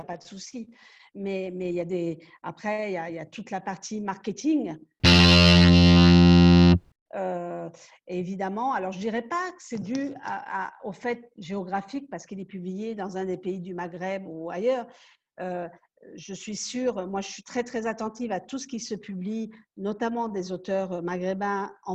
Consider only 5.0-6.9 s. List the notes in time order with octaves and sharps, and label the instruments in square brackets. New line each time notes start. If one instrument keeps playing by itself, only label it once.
[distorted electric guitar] F2 C4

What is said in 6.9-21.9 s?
euh, évidemment, alors je dirais pas que c'est dû au fait géographique parce qu'il est publié dans un des pays du Maghreb ou ailleurs. Euh, je suis sûre, moi je suis très très attentive à tout ce qui se publie, notamment des auteurs maghrébins en